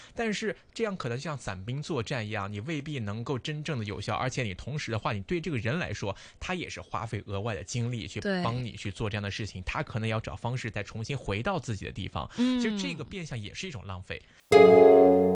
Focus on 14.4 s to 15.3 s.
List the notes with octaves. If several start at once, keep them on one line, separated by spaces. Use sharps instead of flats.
F#2 G#4 A4 F5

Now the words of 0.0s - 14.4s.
但是这样可能像散兵作战一样，你未必能够真正的有效，而且你同时的话，你对这个人来说，他也是花费额外的精力去帮你去做这样的事情，他可能要找方式再重新回到自己的地方。嗯其实这个变相也是一种浪费。